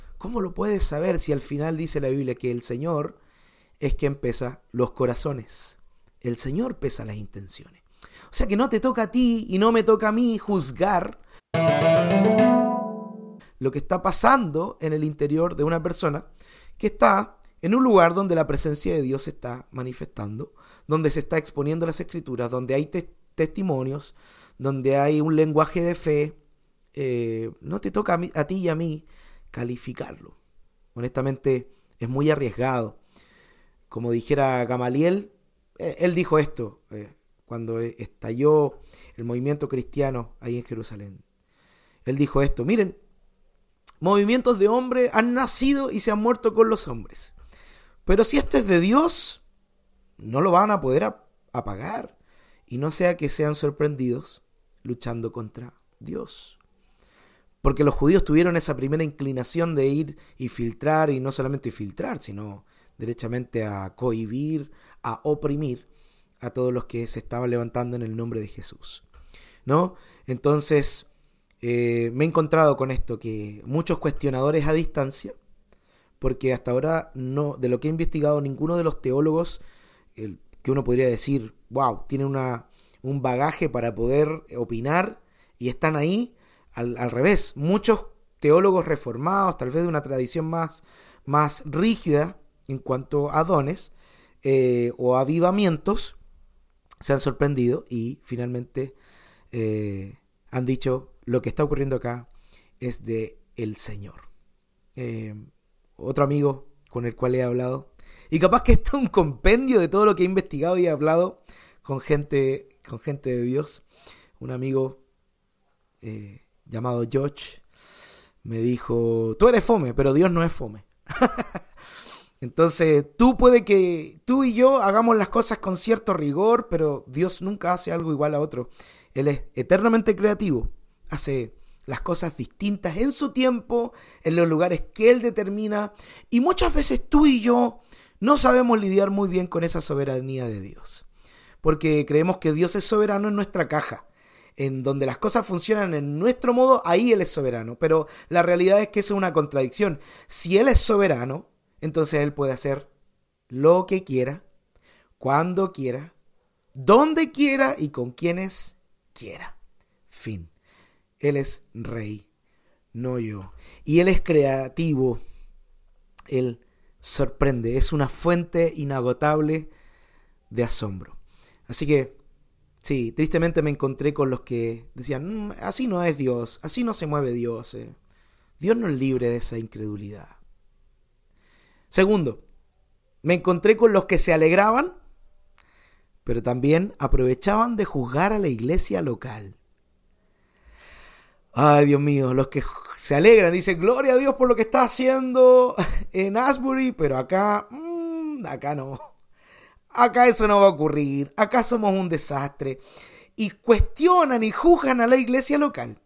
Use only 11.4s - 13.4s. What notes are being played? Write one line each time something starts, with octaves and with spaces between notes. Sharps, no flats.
E3
D3
E3
F3
G3
A3
B3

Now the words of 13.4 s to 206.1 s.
lo que está pasando en el interior de una persona que está en un lugar donde la presencia de Dios se está manifestando, donde se está exponiendo las escrituras, donde hay testimonios, donde hay un lenguaje de fe. Eh, no te toca a, a ti y a mí calificarlo. Honestamente, es muy arriesgado. Como dijera Gamaliel, eh, él dijo esto eh, cuando estalló el movimiento cristiano ahí en Jerusalén. Él dijo esto, miren, movimientos de hombres han nacido y se han muerto con los hombres. Pero si esto es de Dios, no lo van a poder apagar. Y no sea que sean sorprendidos luchando contra Dios. Porque los judíos tuvieron esa primera inclinación de ir y filtrar, y no solamente filtrar, sino derechamente a cohibir, a oprimir a todos los que se estaban levantando en el nombre de Jesús. ¿No? Entonces, eh, me he encontrado con esto, que muchos cuestionadores a distancia, porque hasta ahora no, de lo que he investigado, ninguno de los teólogos que uno podría decir, wow, tiene una, un bagaje para poder opinar y están ahí al, al, revés. Muchos teólogos reformados, tal vez de una tradición más, más rígida en cuanto a dones, eh, o avivamientos se han sorprendido y finalmente eh, han dicho lo que está ocurriendo acá es de el Señor. Eh, otro amigo con el cual he hablado y capaz que esto es un compendio de todo lo que he investigado y he hablado con gente con gente de Dios. Un amigo eh, llamado George me dijo, tú eres fome, pero Dios no es fome. Entonces, tú puede que tú y yo hagamos las cosas con cierto rigor, pero Dios nunca hace algo igual a otro. Él es eternamente creativo, hace las cosas distintas en su tiempo, en los lugares que Él determina, y muchas veces tú y yo no sabemos lidiar muy bien con esa soberanía de Dios, porque creemos que Dios es soberano en nuestra caja. En donde las cosas funcionan en nuestro modo, ahí Él es soberano. Pero la realidad es que eso es una contradicción. Si Él es soberano, entonces Él puede hacer lo que quiera, cuando quiera, donde quiera y con quienes quiera. Fin. Él es rey, no yo. Y Él es creativo. Él sorprende. Es una fuente inagotable de asombro. Así que, sí, tristemente me encontré con los que decían, mm, así no es Dios, así no se mueve Dios. Eh". Dios nos libre de esa incredulidad. Segundo, me encontré con los que se alegraban, pero también aprovechaban de juzgar a la iglesia local. Ay, Dios mío, los que se alegran, dicen, gloria a Dios por lo que está haciendo en Asbury, pero acá, mmm, acá no. Acá eso no va a ocurrir, acá somos un desastre. Y cuestionan y juzgan a la iglesia local.